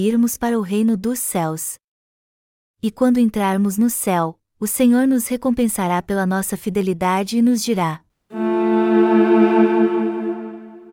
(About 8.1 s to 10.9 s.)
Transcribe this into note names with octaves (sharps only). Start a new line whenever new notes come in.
A3 F4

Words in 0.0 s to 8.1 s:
irmos para o reino dos céus. E quando entrarmos no céu, o Senhor nos recompensará pela nossa fidelidade e nos dirá: